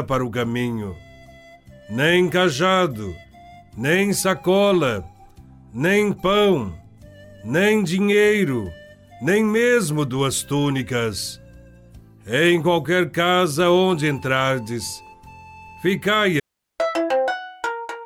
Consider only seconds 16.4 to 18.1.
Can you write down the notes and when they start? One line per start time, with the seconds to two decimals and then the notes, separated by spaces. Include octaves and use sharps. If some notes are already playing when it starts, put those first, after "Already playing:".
16.80 E5
16.95 E4
17.10 C4
17.28 F#5
17.64 A#4
17.89 A#4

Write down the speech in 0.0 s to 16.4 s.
para o caminho, nem cajado, nem sacola, nem pão, nem dinheiro nem mesmo duas túnicas. Em qualquer casa onde entrardes, ficai